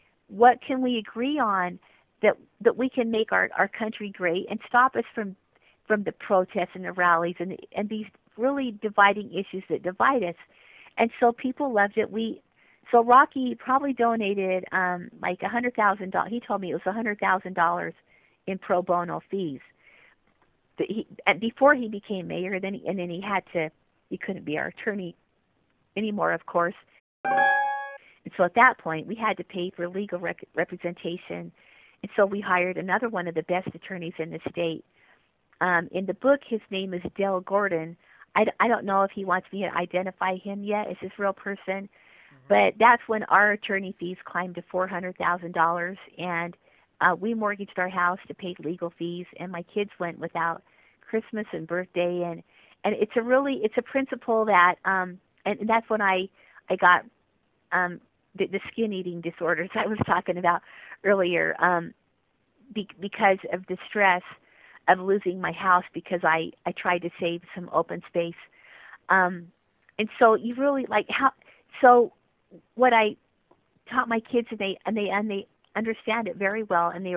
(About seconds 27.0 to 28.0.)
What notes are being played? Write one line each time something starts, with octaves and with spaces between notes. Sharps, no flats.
G5
C#5
G#5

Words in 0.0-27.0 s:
what can we agree on that that we can make our, our country great and stop us from from the protests and the rallies and and these really dividing issues that divide us. And so people loved it. We so Rocky probably donated um like a hundred thousand dollars. He told me it was a hundred thousand dollars in pro bono fees. But he and before he became mayor, then he, and then he had to he couldn't be our attorney anymore, of course.